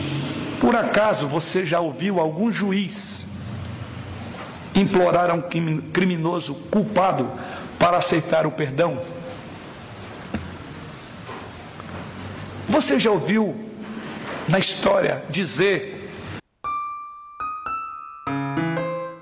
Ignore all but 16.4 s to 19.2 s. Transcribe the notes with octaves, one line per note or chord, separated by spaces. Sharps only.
D6
D#6
E6
C#3
E3
C5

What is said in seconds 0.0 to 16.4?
Por acaso você já ouviu algum juiz implorar a um criminoso culpado para aceitar o perdão? Você já ouviu na história dizer